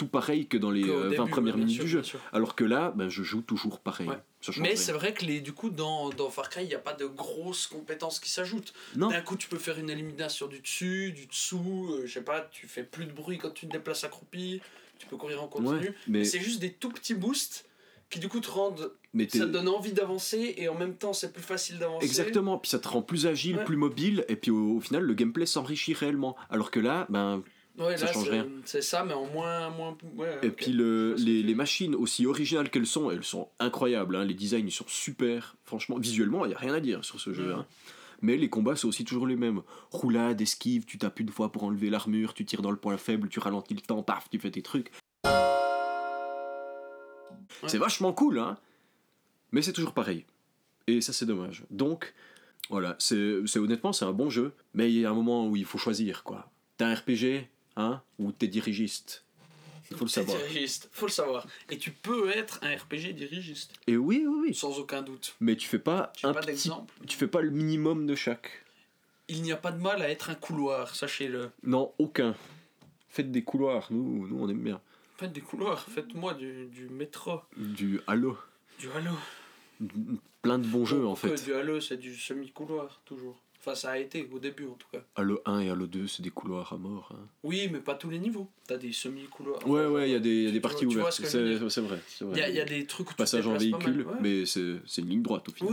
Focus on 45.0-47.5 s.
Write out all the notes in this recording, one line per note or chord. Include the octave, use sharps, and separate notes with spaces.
C#4 D#4 F4 G#4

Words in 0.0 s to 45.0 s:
pareil que dans les Qu'au euh, 20 début, premières ouais, minutes sûr, du jeu. Alors que là, ben, je joue toujours pareil. Mais c'est vrai que les, du coup, dans, dans Far Cry, il n'y a pas de grosses compétences qui s'ajoutent. Non, D'un coup, tu peux faire une élimination du dessus, du dessous, euh, je sais pas, tu fais plus de bruit quand tu te déplaces accroupi, tu peux courir en continu. ouais, mais, Mais c'est juste des tout petits boosts qui, du coup, te rendent. mais Ça te donne envie d'avancer et en même temps, c'est plus facile d'avancer. Exactement, puis ça te rend plus agile, Ouais. plus mobile, et puis au, au final, le gameplay s'enrichit réellement. Alors que là, ben, Ouais, ça là, change rien. C'est ça, mais en moins. moins ouais, et puis le, les, les machines, aussi originales qu'elles sont, elles sont incroyables. hein. Les designs, ils sont super. Franchement, visuellement, il n'y a rien à dire sur ce jeu. Hein. Mais les combats sont aussi toujours les mêmes. Roulade, esquive, tu tapes une fois pour enlever l'armure, tu tires dans le point faible, tu ralentis le temps, paf, tu fais tes trucs.